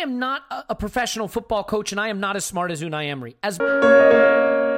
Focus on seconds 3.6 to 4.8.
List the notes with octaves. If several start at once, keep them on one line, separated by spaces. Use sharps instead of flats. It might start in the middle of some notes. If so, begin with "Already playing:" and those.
Already playing: C#4 A#4
A#3 C#5
D#5
A#3 C#5